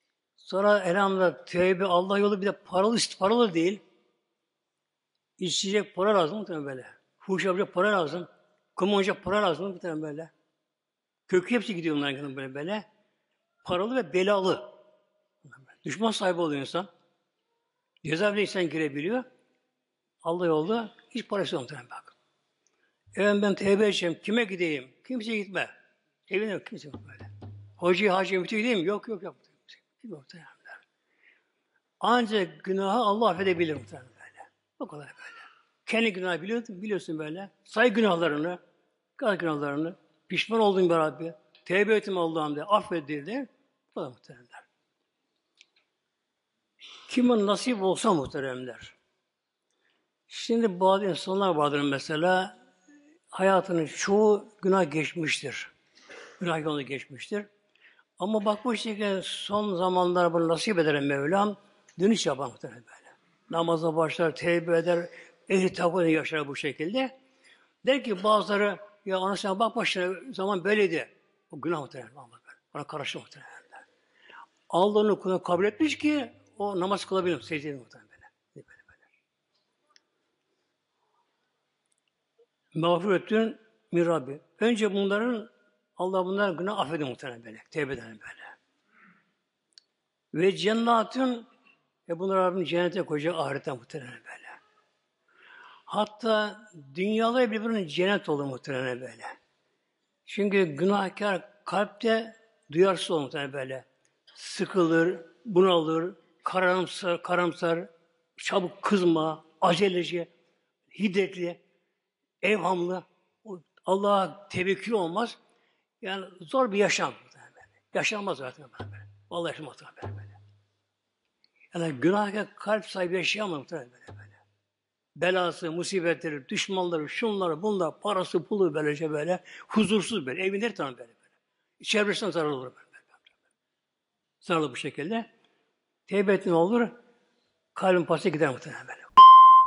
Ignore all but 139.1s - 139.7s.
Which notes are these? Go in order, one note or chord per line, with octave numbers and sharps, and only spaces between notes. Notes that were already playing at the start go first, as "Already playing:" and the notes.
C6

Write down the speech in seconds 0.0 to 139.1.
Sonra elhamdülillah tevbe Allah yolu bir de paralı, paralı değil. İçecek para lazım muhtemelen böyle. Fuhuş yapacak para lazım. Kum olacak para lazım muhtemelen böyle. Kökü hepsi gidiyor bunların böyle böyle. Paralı ve belalı. Düşman sahibi oluyor insan. Cezaevine insan girebiliyor. Allah yolda hiç parası yok bak. Evet ben tevbe edeceğim. Kime gideyim? Kimse gitme. Evine yok. Kimse yok böyle. Hocayı hacıya mütü gideyim Yok yok yok. Yok Ancak günahı Allah affedebilir muhtemelen böyle. O kadar böyle. Kendi günahı biliyorsun, biliyorsun böyle. Say günahlarını, kaç günahlarını. Pişman oldun be Rabbi. Tevbe ettim Allah'ım de. Affedildi. Bu da muhteremler. Kimin nasip olsa muhteremler. Şimdi bazı insanlar vardır mesela hayatının çoğu günah geçmiştir. Günah yolunu geçmiştir. Ama bakmış ki son zamanlar bunu nasip eder Mevlam dönüş yapar muhtemelen böyle. Namaza başlar, tevbe eder, ehli takvayla yaşar bu şekilde. Der ki bazıları ya anasına bak başına zaman böyleydi. O günah muhtemelen. Ona karşı muhtemelen. Allah'ın kulunu kabul etmiş ki o namaz kılabilir. Secde muhtemelen böyle. Böyle böyle. Mağfiretün mirabbi. Önce bunların Allah bunların günah affedin muhtemelen böyle. Tevbe eden böyle. Ve cennetin ve bunlar Rabbim cennete koyacak ahirete muhtemelen böyle. Hatta dünyalar birbirinin cennet olur muhtemelen böyle. Çünkü günahkar kalpte duyarsız olur muhtemelen böyle. Sıkılır, bunalır, karamsar, karamsar, çabuk kızma, aceleci, hiddetli, evhamlı, Allah'a tevekkül olmaz. Yani zor bir yaşam. Böyle. Yaşanmaz zaten böyle. Vallahi yaşamaz böyle. Yani günahkar kalp sahibi yaşayamaz böyle böyle belası, musibetleri, düşmanları, şunları, bunlar, parası, pulu böylece böyle, huzursuz böyle, evinde her böyle böyle. Çevresinden zarar olur böyle. böyle. Zararlı bu şekilde. Tevbe etme olur, kalbin pası gider muhtemelen böyle.